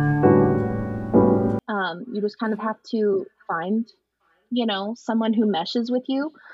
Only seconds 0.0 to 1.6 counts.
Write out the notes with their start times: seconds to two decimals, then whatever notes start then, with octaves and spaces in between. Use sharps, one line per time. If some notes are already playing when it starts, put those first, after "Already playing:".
Already playing: A2 D3
0.23 A2 G3 C#4 F#4 B4
1.14 A2 G3 C#4 F#4 B4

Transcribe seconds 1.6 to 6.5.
Um, you just kind of have to find, you know, someone who meshes with you